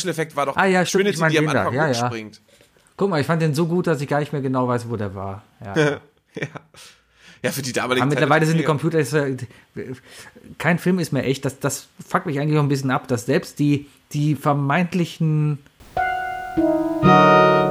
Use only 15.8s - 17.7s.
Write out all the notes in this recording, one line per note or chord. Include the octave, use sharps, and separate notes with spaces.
F5 F#5
D#4 E4
D3 F#3 F#4 A#4 D#5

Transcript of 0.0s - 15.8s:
Special-Effekt war doch Ah, ja, stimmt, ich mein die am. Anfang Ja, ja. hochspringt. Guck mal, ich fand den so gut, dass ich gar nicht mehr genau weiß, wo der war. Ja. Ja. Ja, für die damalige Aber Zeit mittlerweile sind die. Computer, ist ja- kein Film ist mehr echt, das, das fuckt mich eigentlich auch ein bisschen ab, dass selbst die, die vermeintlichen